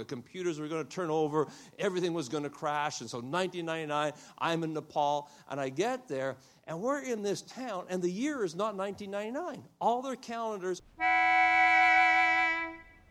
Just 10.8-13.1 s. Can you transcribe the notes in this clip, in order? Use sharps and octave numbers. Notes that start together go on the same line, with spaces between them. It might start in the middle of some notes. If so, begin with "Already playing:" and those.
E4 F#5